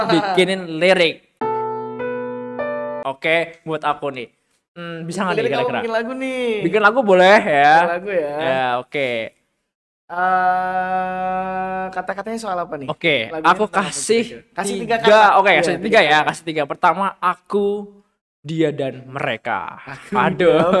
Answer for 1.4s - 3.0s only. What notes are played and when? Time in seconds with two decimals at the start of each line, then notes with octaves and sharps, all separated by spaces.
1.41 B2 B3 A4
1.99 B4
2.59 D5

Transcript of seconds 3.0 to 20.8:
Oke, buat aku nih. Hmm, bisa nggak nih kira-kira? bikin lagu nih. Bikin lagu boleh ya? Bikin lagu ya. Ya, oke. Eh, kata-katanya soal apa nih? Oke, Lagunya aku kasih kira-kira? Kasih tiga tiga. kata. Oke, Iya, kasih tiga tiga ya, kata. kasih tiga. Pertama, aku, dia dan mereka. Aduh.